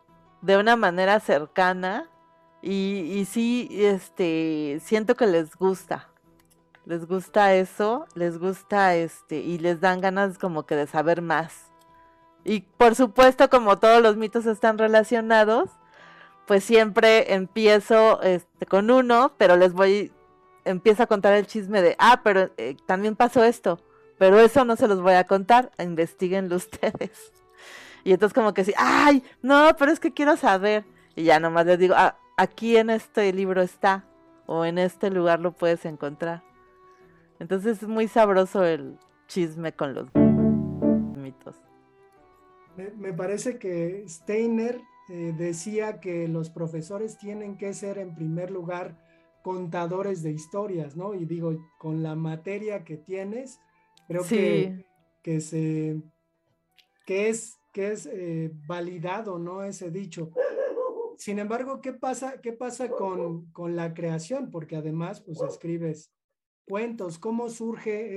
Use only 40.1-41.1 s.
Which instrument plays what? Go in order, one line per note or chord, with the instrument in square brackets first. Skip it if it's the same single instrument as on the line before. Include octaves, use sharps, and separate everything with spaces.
[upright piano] F#2 D3 A3 D4
A3
A3 D4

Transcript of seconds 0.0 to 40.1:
de una manera cercana y, y sí, este, siento que les gusta. Les gusta eso, les gusta este, y les dan ganas como que de saber más. Y por supuesto, como todos los mitos están relacionados, pues siempre empiezo este, con uno, pero les voy, empiezo a contar el chisme de, ah, pero eh, también pasó esto, pero eso no se los voy a contar, investiguenlo ustedes. Y entonces como que sí, ay, no, pero es que quiero saber. Y ya nomás les digo, ah, aquí en este libro está o en este lugar lo puedes encontrar. Entonces es muy sabroso el chisme con los